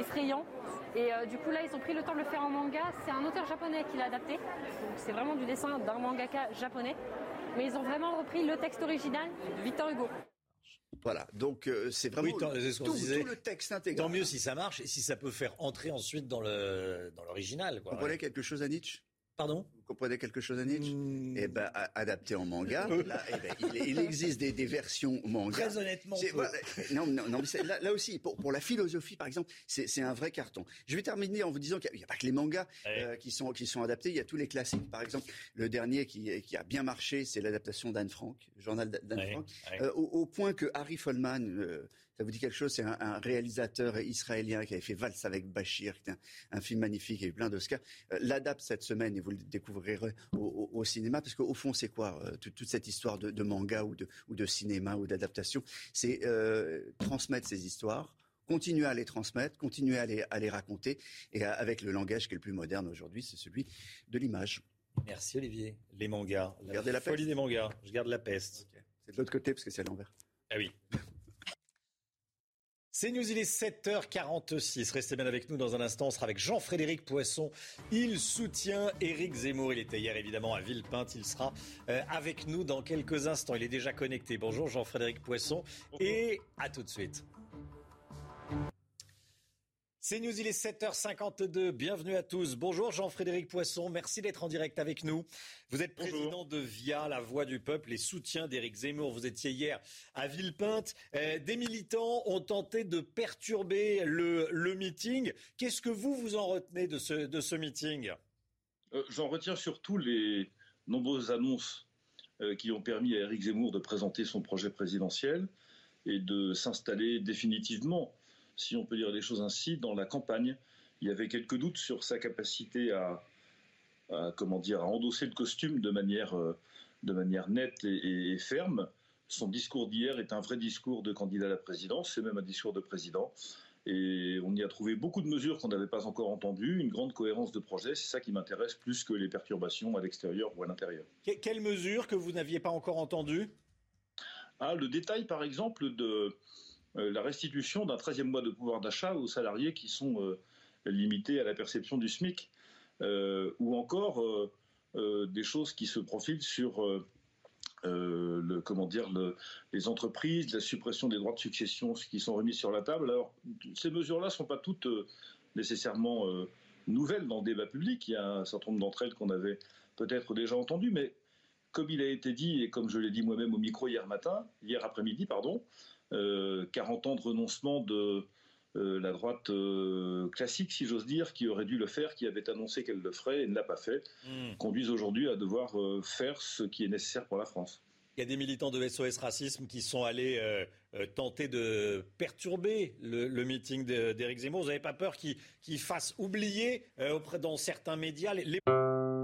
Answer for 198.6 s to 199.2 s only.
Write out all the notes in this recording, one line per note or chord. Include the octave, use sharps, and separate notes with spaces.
C3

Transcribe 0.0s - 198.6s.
effrayant et euh, du coup là ils ont pris le temps de le faire en manga. C'est un auteur japonais qui l'a adapté. c'est vraiment du dessin d'un mangaka japonais. Mais ils ont vraiment repris le texte original de Victor Hugo. Voilà, donc euh, c'est vraiment oui, tant, le, tout, le texte intégral. Tant mieux si ça marche et si ça peut faire entrer ensuite dans l'original. Vous comprenez quelque chose à Nietzsche? Pardon? Vous comprenez quelque chose à Nietzsche mmh. Eh ben, adapté en manga, là, eh ben, il, il, existe des, des, versions manga. Très honnêtement. Voilà, non, non, non, mais là, là, aussi, pour, pour, la philosophie, par exemple, c'est un vrai carton. Je vais terminer en vous disant qu'il n'y a, a, pas que les mangas ouais. euh, qui, sont, qui sont adaptés, il y a tous les classiques. Par exemple, le dernier qui, qui a bien marché, c'est l'adaptation d'Anne Frank, journal d'Anne ouais. Frank, ouais. Euh, au, au, point que Harry Follman, euh, ça vous dit quelque chose C'est un, un, réalisateur israélien qui avait fait Valse avec Bachir, qui est un, un film magnifique, et plein d'Oscars, euh, l'adapte cette semaine et vous le découvrirez au, au, au cinéma, parce qu'au fond, c'est quoi euh, toute, toute, cette histoire de, de, manga ou de, ou de cinéma ou d'adaptation? C'est euh, transmettre ces histoires, continuer à les transmettre, continuer à les, à les raconter, et à, avec le langage qui est le plus moderne aujourd'hui, c'est celui de l'image. Merci Olivier. Les mangas. La Gardez la folie peste. des mangas. Je garde la peste. Okay. C'est de l'autre côté parce que c'est à l'envers. Ah oui. C'est News, il est 7h46. Restez bien avec nous dans un instant. On sera avec Jean-Frédéric Poisson. Il soutient Éric Zemmour. Il était hier évidemment à Villepinte. Il sera euh, avec nous dans quelques instants. Il est déjà connecté. Bonjour Jean-Frédéric Poisson. Bonjour. Et à tout de suite. C'est News, il est 7h52. Bienvenue à tous. Bonjour Jean-Frédéric Poisson. Merci d'être en direct avec nous. Vous êtes président de VIA, la voix du peuple et soutien d'Éric Zemmour. Vous étiez hier à Villepinte. Euh, des militants ont tenté de perturber le, meeting. Qu'est-ce que vous, vous en retenez de ce, de ce meeting? Euh, J'en retiens surtout les nombreuses annonces euh, qui ont permis à Éric Zemmour de présenter son projet présidentiel et de s'installer définitivement si on peut dire des choses ainsi, dans la campagne. Il y avait quelques doutes sur sa capacité à, comment dire, à endosser le costume de manière, euh, de manière nette et, ferme. Son discours d'hier est un vrai discours de candidat à la présidence, c'est même un discours de président. Et on y a trouvé beaucoup de mesures qu'on n'avait pas encore entendues, une grande cohérence de projet. C'est ça qui m'intéresse plus que les perturbations à l'extérieur ou à l'intérieur. Quelles mesures que vous n'aviez pas encore entendues? Ah, Le détail, par exemple, de, la restitution d'un 13e mois de pouvoir d'achat aux salariés qui sont euh, limités à la perception du SMIC, euh, ou encore des choses qui se profilent sur le, les entreprises, la suppression des droits de succession qui sont remis sur la table. Alors, ces mesures-là ne sont pas toutes nécessairement nouvelles dans le débat public. Il y a un certain nombre d'entre elles qu'on avait peut-être déjà entendues, mais comme il a été dit et comme je l'ai dit moi-même au micro hier matin, hier après-midi, pardon, 40 euh, ans de renoncement de euh, la droite euh, classique, si j'ose dire, qui aurait dû le faire, qui avait annoncé qu'elle le ferait et ne l'a pas fait, hmm. conduisent aujourd'hui à devoir faire ce qui est nécessaire pour la France. Il y a des militants de SOS Racisme qui sont allés tenter de perturber le, meeting d'Éric Zemmour. Vous n'avez pas peur qu'il fasse oublier auprès dans certains médias les,